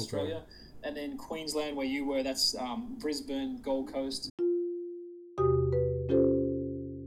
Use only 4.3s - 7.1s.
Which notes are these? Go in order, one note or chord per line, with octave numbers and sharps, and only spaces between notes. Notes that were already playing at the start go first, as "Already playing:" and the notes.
F4
E2 C3 F#4 G4 D#6
B4
C#4 F4 G4 A4 C5